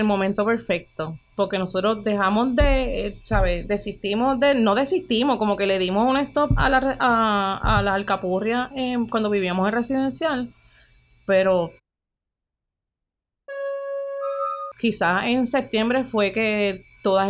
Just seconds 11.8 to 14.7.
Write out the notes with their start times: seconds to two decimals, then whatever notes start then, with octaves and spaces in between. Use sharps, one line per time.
13.48 C#5
14.22 D#6 E6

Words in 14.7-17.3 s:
quizás en septiembre fue que todas